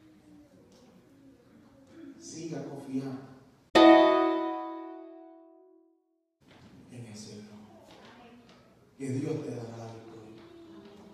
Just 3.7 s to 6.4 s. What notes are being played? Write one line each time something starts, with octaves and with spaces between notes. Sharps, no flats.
E4 F#4 D#5 A5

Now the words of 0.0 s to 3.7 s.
Siga confiando